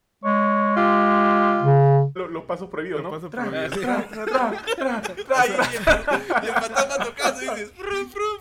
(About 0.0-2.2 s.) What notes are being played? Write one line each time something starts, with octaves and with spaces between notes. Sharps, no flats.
G#3 C#5
F4 G4
C#3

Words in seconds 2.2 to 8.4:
los, pasos prohibidos, ¿no? Los pasos prohibidos. Tra, tra, tra, tra, y el fantasma tocando y dices, frum, frum,